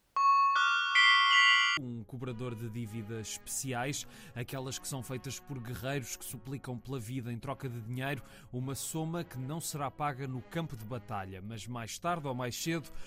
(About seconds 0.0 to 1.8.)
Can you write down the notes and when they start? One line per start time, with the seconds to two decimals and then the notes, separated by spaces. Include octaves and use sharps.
0.16 C#6
0.56 D6 F6 F#6
0.95 B6 C7 D7 G7
1.31 B6 F7 F#7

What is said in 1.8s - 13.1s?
um cobrador de dívidas especiais, aquelas que são feitas por guerreiros que suplicam pela vida em troca de dinheiro, uma soma que não será paga no campo de batalha, mas mais tarde ou mais cedo